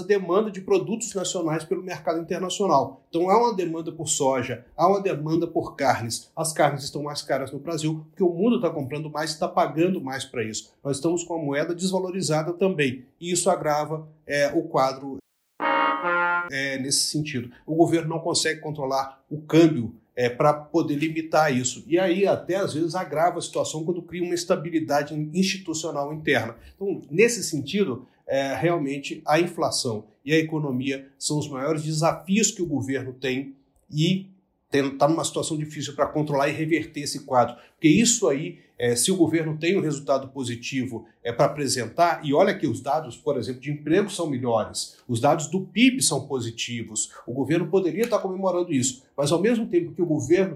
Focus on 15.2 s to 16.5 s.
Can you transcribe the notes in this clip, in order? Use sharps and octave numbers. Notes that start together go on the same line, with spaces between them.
A#1 C#4 D#4
F3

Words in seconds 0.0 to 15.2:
a demanda de produtos nacionais pelo mercado internacional. Então há uma demanda por soja, há uma demanda por carnes. As carnes estão mais caras no Brasil porque o mundo está comprando mais e está pagando mais para isso. Nós estamos com a moeda desvalorizada também e isso agrava é, o quadro